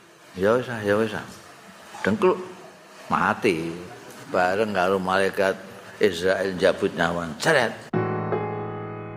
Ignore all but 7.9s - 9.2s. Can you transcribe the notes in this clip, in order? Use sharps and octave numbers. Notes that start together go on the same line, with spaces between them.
A2 E3 G#3 D4 F#4
G#4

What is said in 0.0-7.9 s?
ya wis ya wis dengkluk mati bareng karo malaikat Israel jabut nyawan ceret